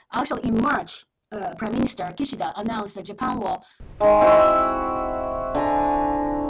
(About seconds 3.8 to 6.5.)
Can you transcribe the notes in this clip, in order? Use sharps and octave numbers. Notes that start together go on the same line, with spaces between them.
D#3 G#3
C4 E4 F#4
D3 G#5 A#5